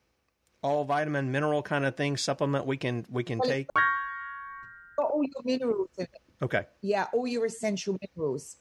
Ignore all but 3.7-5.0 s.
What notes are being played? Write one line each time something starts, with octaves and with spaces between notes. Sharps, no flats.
C#6 F6 G6 G#6 A#6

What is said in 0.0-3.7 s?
all vitamin mineral kind of thing supplement we can we can well, take?